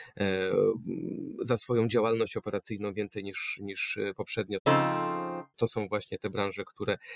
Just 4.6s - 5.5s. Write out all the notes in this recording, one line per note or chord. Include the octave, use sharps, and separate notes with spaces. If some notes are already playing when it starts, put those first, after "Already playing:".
C#3 F3 C4 D#4 A4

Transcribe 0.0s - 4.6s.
e, za swoją działalność operacyjną więcej niż, niż poprzednio.